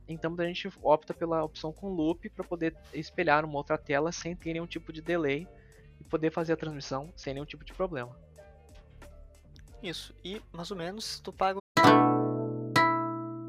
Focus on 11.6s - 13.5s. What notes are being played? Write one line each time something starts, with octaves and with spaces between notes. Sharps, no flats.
E4
B2 A3 D4
E4